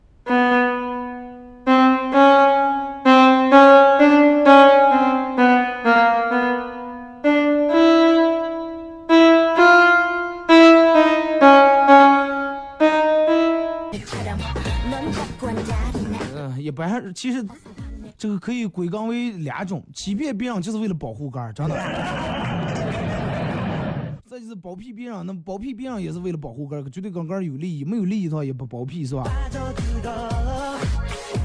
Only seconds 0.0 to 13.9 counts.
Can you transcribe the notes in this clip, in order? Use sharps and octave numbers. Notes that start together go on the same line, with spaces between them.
B3
C4
C#4
C4
C#4
D4
C#4
C4
B3
A#3
B3
D4
E4
E4
F4
E4
D#4
C#4
C#4
D#4
E4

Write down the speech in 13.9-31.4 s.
嗯、也，一般其实这个可以归纲为两种：欺骗别人就是为了保护杆，真的。这就是包庇别人，那包庇别人也是为了保护杆，绝对跟杆有利益，没有利益的话也不包庇，是吧？